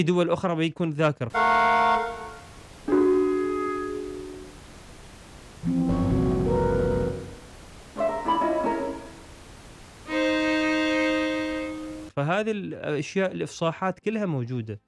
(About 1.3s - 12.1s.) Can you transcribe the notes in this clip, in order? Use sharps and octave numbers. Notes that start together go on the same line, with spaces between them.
A3 A#4 F5 F#5
D4 F#4 G#4
E3 F3 C4
G1 F#2 C#4 C#5
F#1 C2 A#2 C4 F#4
A#4 B4
D4 C5 C#5 E5
A#4
D4 E4 D5 B5
C#4 E4 F4 D#5
C#4 E4 A#4
D#4 C5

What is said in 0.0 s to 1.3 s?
دول أخرى بيكون ذاكر